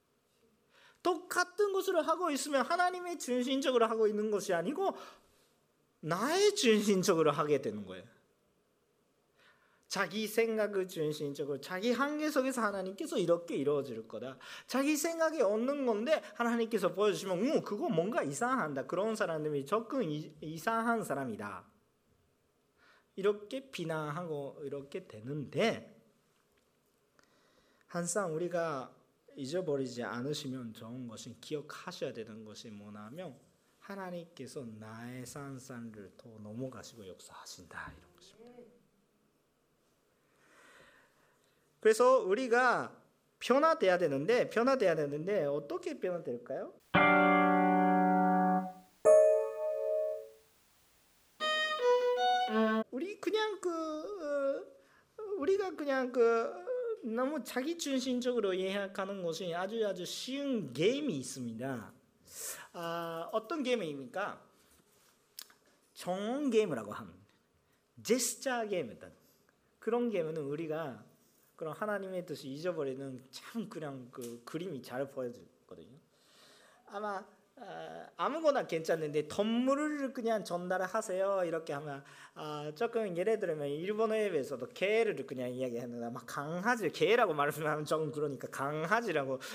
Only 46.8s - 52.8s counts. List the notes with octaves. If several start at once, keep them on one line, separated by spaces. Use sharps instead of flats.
F#3 D4 G4 D5 F5
A4 C#5 D#5
D#5
B4
F#5
A3